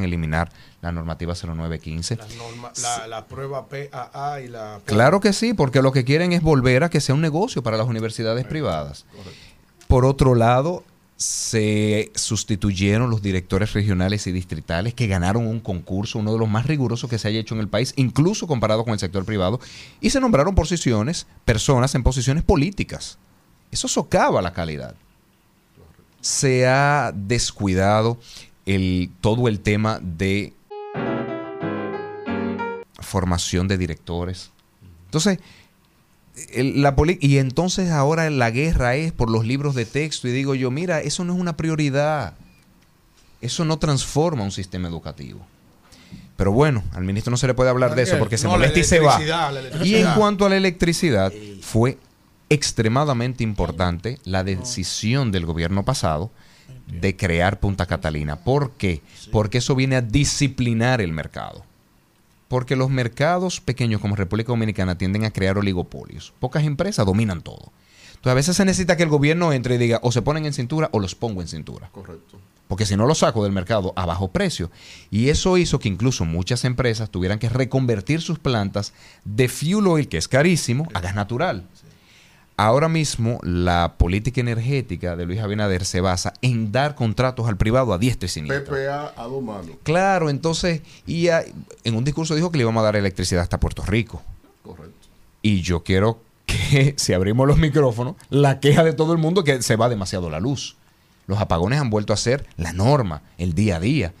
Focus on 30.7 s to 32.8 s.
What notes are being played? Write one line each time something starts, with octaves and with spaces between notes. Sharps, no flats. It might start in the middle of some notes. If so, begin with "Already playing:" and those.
Already playing: G#4
C#2 B2 A#3 C#4 G4
E4
G4
E4
G4
G#2 E3 G#3 C#4 E4
G4
G#4
G2 G3 A#3 C#4
A#4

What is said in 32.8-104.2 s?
formación de directores. Entonces, la y entonces ahora la guerra es por los libros de texto y digo yo, mira, eso no es una prioridad. Eso no transforma un sistema educativo. Pero bueno, al ministro no se le puede hablar de eso porque se molesta y se va. Y en cuanto a la electricidad, fue extremadamente importante la decisión del gobierno pasado de crear Punta Catalina. ¿Por qué? Porque eso viene a disciplinar el mercado. Porque los mercados pequeños como República Dominicana tienden a crear oligopolios. Pocas empresas dominan todo. Entonces a veces se necesita que el gobierno entre y diga o se ponen en cintura o los pongo en cintura. Correcto. Porque si no los saco del mercado a bajo precio. Y eso hizo que incluso muchas empresas tuvieran que reconvertir sus plantas de fuel oil, que es carísimo, a gas natural. Ahora mismo la política energética de Luis Abinader se basa en dar contratos al privado a diestra y siniestra. PPA a dos manos. Claro, entonces, y en un discurso dijo que le íbamos a dar electricidad hasta Puerto Rico. Correcto. Y yo quiero que, si abrimos los micrófonos, la queja de todo el mundo es que se va demasiado la luz. Los apagones han vuelto a ser la norma, el día a día.